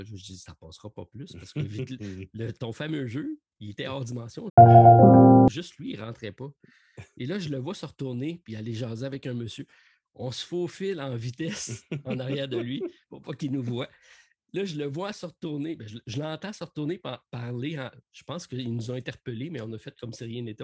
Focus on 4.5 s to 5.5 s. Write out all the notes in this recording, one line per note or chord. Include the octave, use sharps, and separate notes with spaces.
A#2 F5
G5
F5
F5
G3 C4
G5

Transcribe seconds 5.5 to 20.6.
Juste lui, il rentrait pas. Et là, je le vois se retourner puis aller jaser avec un monsieur. On se faufile en vitesse en arrière de lui pour pas qu'il nous voit. Là, je le vois se retourner. Ben, je, l'entends se retourner parler. je pense qu'ils nous ont interpellés, mais on a fait comme si rien n'était.